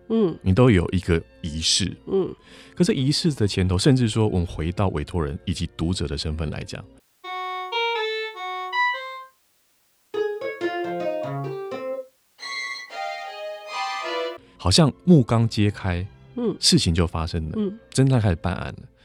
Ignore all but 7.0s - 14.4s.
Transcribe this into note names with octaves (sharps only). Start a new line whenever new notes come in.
F#4
A#4
A4
F#4
B5
C5
G#4
C#5
F4
F3
D#4
C#3
G4
C4
C#6 B6 C7
D#5 F5 G5
G#4 D#5
G5 A5 B5 C6 D6 D#6
E4 F4 B4 D5 E5